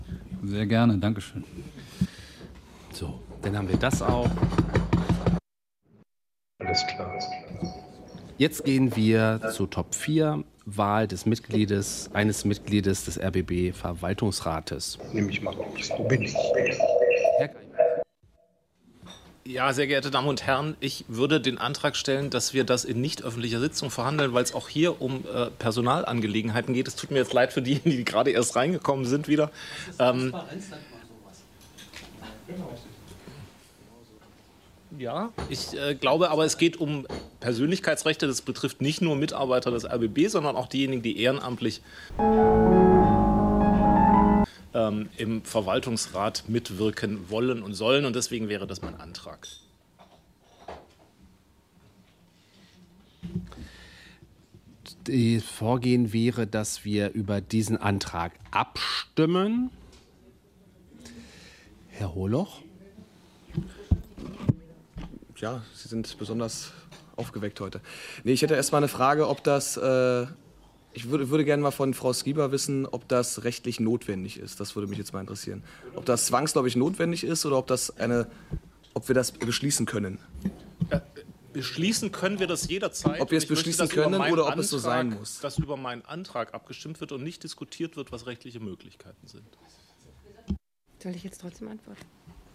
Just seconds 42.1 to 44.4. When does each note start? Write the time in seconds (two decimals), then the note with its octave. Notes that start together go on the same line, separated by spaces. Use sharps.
42.19 A3 G#5
42.37 F#5
42.43 A1
42.54 F#5
42.66 F#3
42.72 G#5
42.90 G#1
43.13 G#1
43.37 G#3
43.61 B1 G#5
43.79 G#5
43.84 B1
43.96 A5
44.08 G#3
44.14 B5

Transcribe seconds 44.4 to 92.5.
ähm, im Verwaltungsrat mitwirken wollen und sollen. Und deswegen wäre das mein Antrag. Das Vorgehen wäre, dass wir über diesen Antrag abstimmen. Herr Holoch? Ja, Sie sind besonders aufgeweckt heute. Nee, ich hätte erst mal eine Frage, ob das. Äh, ich würde, würde gerne mal von Frau Skieber wissen, ob das rechtlich notwendig ist. Das würde mich jetzt mal interessieren. Ob das zwangsläufig notwendig ist oder ob das eine, ob wir das beschließen können. Äh, beschließen können wir das jederzeit. Ob wir es beschließen können oder ob Antrag, es so sein muss. Dass über meinen Antrag abgestimmt wird und nicht diskutiert wird, was rechtliche Möglichkeiten sind. Soll ich jetzt trotzdem antworten?